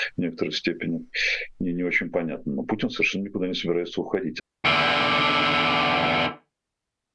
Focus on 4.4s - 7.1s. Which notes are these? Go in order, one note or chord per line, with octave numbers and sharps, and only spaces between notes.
E2 D3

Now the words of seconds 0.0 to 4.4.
в некоторой степени, мне не очень понятно. Но Путин совершенно никуда не собирается уходить.